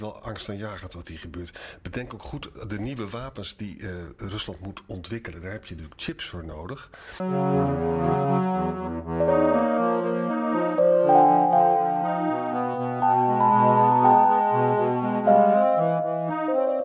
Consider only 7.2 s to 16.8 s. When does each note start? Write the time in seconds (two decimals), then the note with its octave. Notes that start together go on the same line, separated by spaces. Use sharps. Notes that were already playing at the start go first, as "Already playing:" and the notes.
Already playing: F#3 C#5
7.29 C#3
7.53 E2
7.78 C#3
8.03 F#3
8.28 F#3
8.53 E2
8.77 E2
9.03 E2
9.20 D5
9.28 D#4 C#5
9.52 A#3
9.78 F3
10.04 A#3
10.29 D#4
10.53 F3
10.78 F3 C5 D5
11.03 D3
11.09 G5
11.15 F#5 G#5
11.28 F3
11.52 D3 F5 G5
11.78 F3
12.03 D#4
12.28 B2
12.52 B3
12.77 B2
13.02 B2 G5 A5
13.28 G#3
13.40 A5 B5
13.53 B2
13.77 B3 A5
13.92 A#5
14.02 G#3 G5 A5
14.28 G#3
14.52 B2
14.77 B2
15.02 G#3
15.27 G3 D#5 F5
15.53 C4
15.77 E3
16.03 E3
16.28 D#4
16.48 C5
16.53 C4
16.58 C#5
16.67 D5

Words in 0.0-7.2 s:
wel angstaanjagend wat hier gebeurt. Bedenk ook goed de nieuwe wapens die uh, Rusland moet ontwikkelen. Daar heb je de chips voor nodig.